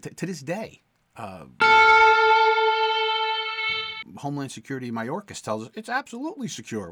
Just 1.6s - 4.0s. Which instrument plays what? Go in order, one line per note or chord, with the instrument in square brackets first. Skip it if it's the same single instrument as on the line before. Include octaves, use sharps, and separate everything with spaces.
[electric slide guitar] A4 [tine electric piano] F6 C#7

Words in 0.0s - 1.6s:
T- to this day, uh,